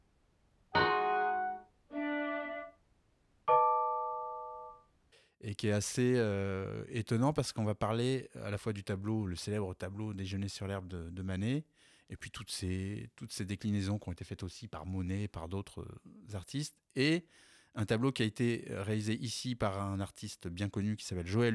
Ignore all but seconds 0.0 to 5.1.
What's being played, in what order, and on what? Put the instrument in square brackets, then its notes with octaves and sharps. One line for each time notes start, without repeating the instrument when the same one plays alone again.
[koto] G#3 D#4 F#4 [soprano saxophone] G#4 [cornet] F#5 [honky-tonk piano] A#5 C6
[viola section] D4 [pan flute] E5
[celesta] B4 D#5 A5 D6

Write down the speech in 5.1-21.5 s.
et qui est assez euh, étonnant parce qu'on va parler à la fois du tableau, le célèbre tableau Déjeuner sur l'herbe de, Manet, et puis toutes ces, toutes ces déclinaisons qui ont été faites aussi par Monet, par d'autres artistes, et un tableau qui a été réalisé ici par un artiste bien connu qui s'appelle Joël